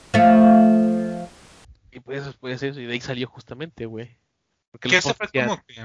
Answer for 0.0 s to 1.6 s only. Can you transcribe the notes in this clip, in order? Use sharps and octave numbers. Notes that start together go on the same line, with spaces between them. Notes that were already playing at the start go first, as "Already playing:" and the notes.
F3 A3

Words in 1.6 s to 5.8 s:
Y pues después eso, y de ahí salió justamente, güey. Porque Que eso fue decían- como que.